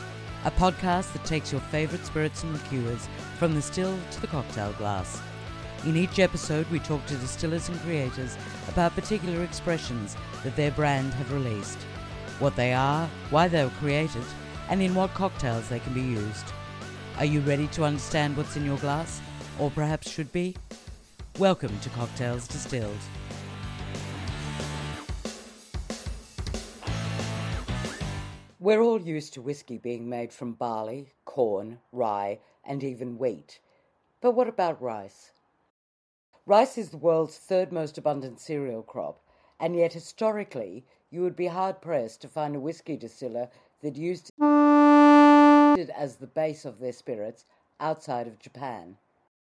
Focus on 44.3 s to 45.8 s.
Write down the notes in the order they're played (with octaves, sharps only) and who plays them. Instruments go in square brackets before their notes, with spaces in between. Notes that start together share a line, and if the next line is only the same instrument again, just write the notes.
[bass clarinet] D4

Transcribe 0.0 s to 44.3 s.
a podcast that takes your favourite spirits and liqueurs from the still to the cocktail glass. In each episode, we talk to distillers and creators about particular expressions that their brand have released, what they are, why they were created, and in what cocktails they can be used. Are you ready to understand what's in your glass, or perhaps should be? Welcome to Cocktails Distilled. We're all used to whiskey being made from barley, corn, rye, and even wheat. But what about rice? Rice is the world's third most abundant cereal crop, and yet historically you would be hard pressed to find a whiskey distiller that used